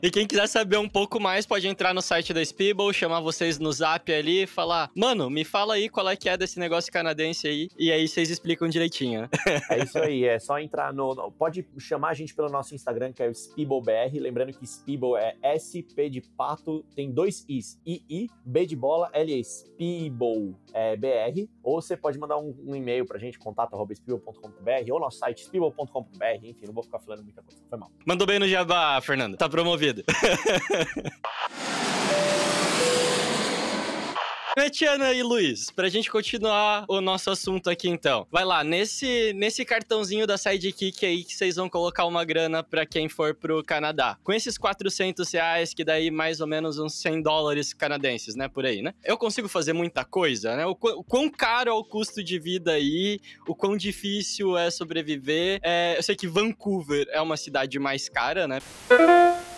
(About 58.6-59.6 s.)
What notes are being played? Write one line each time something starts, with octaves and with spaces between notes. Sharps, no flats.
B4
E4
F4